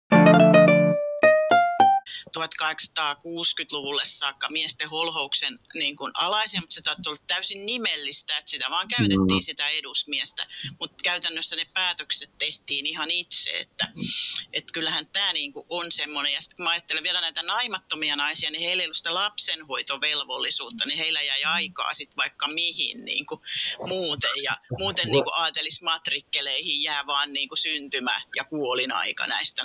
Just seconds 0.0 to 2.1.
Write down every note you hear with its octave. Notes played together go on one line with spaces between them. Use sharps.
D3 F3 A3 D5
D#5
F5
E5
D#5
D5
D#5
F5
G5